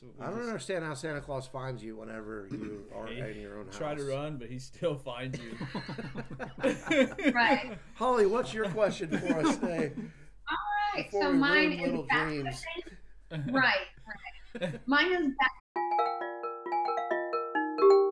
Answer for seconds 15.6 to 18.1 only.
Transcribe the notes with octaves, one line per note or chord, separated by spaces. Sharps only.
F4 G#5
G#5
A#4 F5
G5
F4 D5
A#4
F4
G#5
A#4 G5
F5
F4 D#5
A#4
D#4
G4 A#4
G5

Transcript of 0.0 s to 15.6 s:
We I don't just understand how Santa Claus finds you whenever you are He in your own house. Try to run, but he still finds you. Right. Holly, what's your question for us today? All right. Before So mine ruin little is back to dreams. Thanks- right. Right. Mine is back